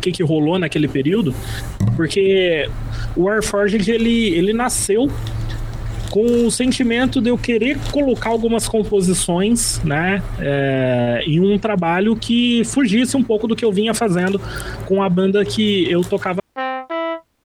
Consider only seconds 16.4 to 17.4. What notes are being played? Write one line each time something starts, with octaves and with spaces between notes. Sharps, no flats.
C4
E4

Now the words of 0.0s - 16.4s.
que, que rolou naquele período, porque o Warforged ele, ele nasceu com o sentimento de eu querer colocar algumas composições, né, é, em um trabalho que fugisse um pouco do que eu vinha fazendo com a banda que eu tocava